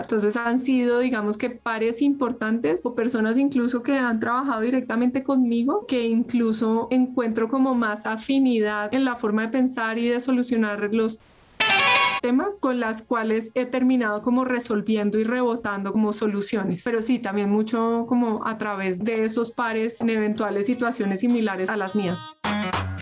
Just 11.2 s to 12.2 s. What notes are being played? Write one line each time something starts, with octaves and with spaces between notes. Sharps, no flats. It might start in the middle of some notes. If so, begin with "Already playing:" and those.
A4
G4
C#5
B4
C#5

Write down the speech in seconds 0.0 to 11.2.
Entonces han sido, digamos que pares importantes o personas incluso que han trabajado directamente conmigo, que incluso encuentro como más afinidad en la forma de pensar y de solucionar los